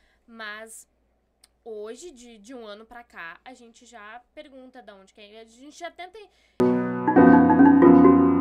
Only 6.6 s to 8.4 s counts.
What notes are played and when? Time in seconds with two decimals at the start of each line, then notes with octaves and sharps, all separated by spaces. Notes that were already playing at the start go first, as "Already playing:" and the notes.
Already playing: B2 F#3 B3
7.08 D#4
7.16 F#2 F3 B3 C#4 F#4
7.27 C#4
7.33 D#4
7.50 D#4
7.59 C#4
7.65 D#4
7.82 F#2 F3 B3 F4
8.04 F#4